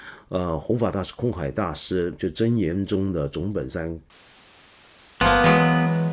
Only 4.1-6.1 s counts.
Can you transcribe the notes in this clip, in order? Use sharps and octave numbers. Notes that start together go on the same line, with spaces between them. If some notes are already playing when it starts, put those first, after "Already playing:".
G1 F3 A#3 B3
E3 F#3 G#3 B4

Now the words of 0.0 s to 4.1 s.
呃，弘法大师空海大师就真言宗的总本山。